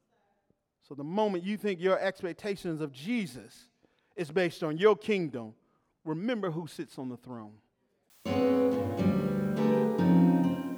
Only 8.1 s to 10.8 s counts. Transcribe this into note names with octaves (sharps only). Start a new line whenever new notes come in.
G2 G#3 B3 C4 C#5
G2 A#2 C#4
D2 F#3 G3
D3 A3 G4 G#4 A#4 B4
C#3 F3 C4 C#4 D#4
C4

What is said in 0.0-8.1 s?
So the moment you think your expectations of Jesus is based on your kingdom, remember who sits on the throne.